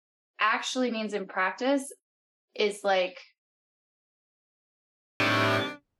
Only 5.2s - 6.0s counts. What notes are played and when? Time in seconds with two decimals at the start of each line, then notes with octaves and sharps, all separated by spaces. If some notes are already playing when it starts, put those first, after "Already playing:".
Already playing: A2 C3 D#3 G3 D4